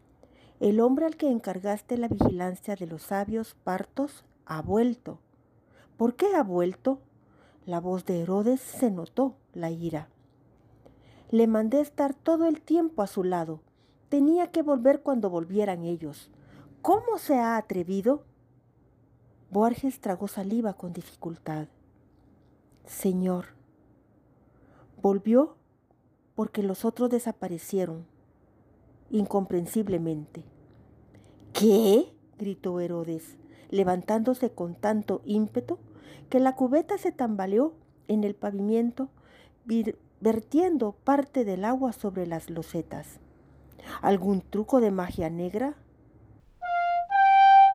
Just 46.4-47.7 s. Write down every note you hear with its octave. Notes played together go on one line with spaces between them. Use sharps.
F5
G5